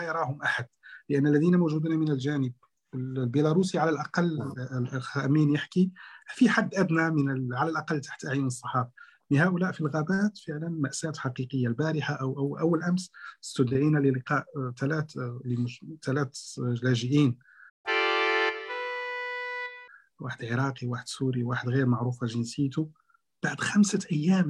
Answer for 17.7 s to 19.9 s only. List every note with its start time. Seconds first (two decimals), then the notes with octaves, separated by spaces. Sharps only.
17.87 F4 G4 A4 D5
18.68 B4